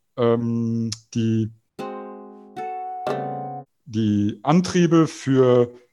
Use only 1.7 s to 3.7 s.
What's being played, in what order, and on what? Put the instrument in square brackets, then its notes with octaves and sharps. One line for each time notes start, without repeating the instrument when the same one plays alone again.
[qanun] G#3 C4 F#4
[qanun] F#4 A4 [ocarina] F#5
[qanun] C#3 B3 C4 [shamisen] G3 A3